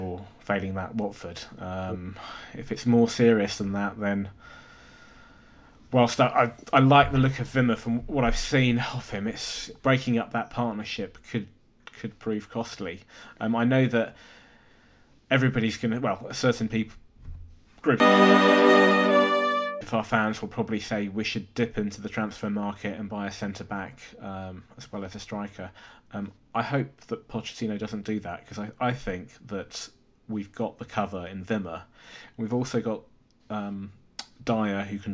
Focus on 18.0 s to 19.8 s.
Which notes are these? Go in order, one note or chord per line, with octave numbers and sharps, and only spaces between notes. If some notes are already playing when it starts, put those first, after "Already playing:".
Already playing: G3 B3 D4 D#5
D#5
D5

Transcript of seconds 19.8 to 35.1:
of our fans will probably say we should dip into the transfer market and buy a centre back um, as well as a striker. Um, I hope that Pochettino doesn't do that because I, I think that we've got the cover in Wimmer. We've also got um, Dier who can